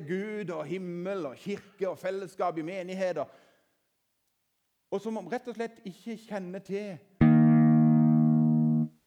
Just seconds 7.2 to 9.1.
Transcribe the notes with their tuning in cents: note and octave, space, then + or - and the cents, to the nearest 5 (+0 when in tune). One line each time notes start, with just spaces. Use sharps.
D#3 +0 A#3 +0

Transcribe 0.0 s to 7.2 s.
Gud og himmel og kirke og fellesskap i menigheter. Og som rett og slett ikke kjenner til